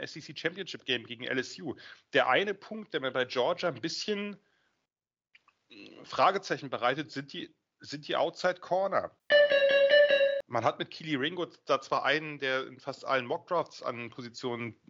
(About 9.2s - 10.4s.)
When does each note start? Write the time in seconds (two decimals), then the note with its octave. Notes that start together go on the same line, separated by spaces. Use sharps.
9.32 D5
9.52 C#5
9.71 C#5
9.91 D5
10.10 C#5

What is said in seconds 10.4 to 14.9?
Man hat mit Keely Ringo da zwar einen, der in fast allen Mockdrafts an Positionen